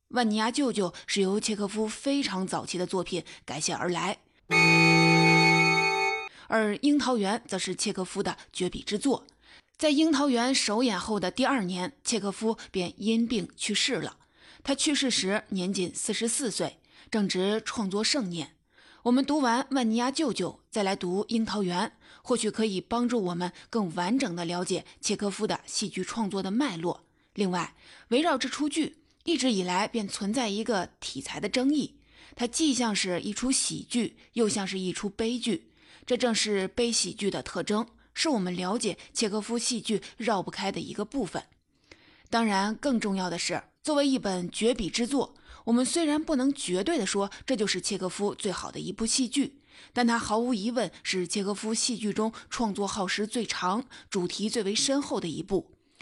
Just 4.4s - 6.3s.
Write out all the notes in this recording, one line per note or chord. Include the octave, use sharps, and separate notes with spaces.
E3 G4 A4 D#6 C#7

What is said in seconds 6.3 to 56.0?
而《樱桃园》则是契诃夫的绝笔之作，在《樱桃园》首演后的第二年，契诃夫便因病去世了。他去世时年仅四十四岁，正值创作盛年。我们读完《万尼亚舅舅》，再来读《樱桃园》，或许可以帮助我们更完整的了解契诃夫的戏剧创作的脉络。另外，围绕这出剧，一直以来便存在一个题材的争议：它既像是一出喜剧，又像是一出悲剧。这正是悲喜剧的特征，是我们了解契诃夫戏剧绕不开的一个部分。当然，更重要的是，作为一本绝笔之作，我们虽然不能绝对的说这就是契诃夫最好的一部戏剧，但它毫无疑问是契诃夫戏剧中创作耗时最长、主题最为深厚的一部。